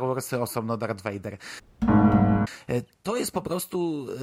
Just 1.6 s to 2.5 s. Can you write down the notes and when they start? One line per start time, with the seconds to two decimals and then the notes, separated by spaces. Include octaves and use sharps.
1.82 A#3
1.88 G#1 G#2 A3
2.12 G3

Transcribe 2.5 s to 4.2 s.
E, to jest po prostu